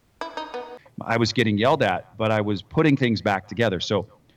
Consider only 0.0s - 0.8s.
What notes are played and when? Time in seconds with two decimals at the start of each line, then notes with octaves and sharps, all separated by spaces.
0.21 E4
0.37 D#4
0.54 B3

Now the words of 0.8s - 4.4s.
I was getting yelled at, but I was putting things back together. So